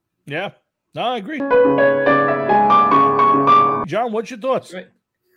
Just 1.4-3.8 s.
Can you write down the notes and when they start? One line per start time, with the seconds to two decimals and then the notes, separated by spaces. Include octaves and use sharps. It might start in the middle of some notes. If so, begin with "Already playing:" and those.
Already playing: C#4
1.51 B4
1.65 C#3
1.78 C#5
2.06 C#3 D5
2.28 E5
2.49 G#3 G#5
2.70 D6
2.91 C#3 C#6
3.19 C#6
3.33 C#3
3.47 D6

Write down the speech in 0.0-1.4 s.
Yeah. No, I agree.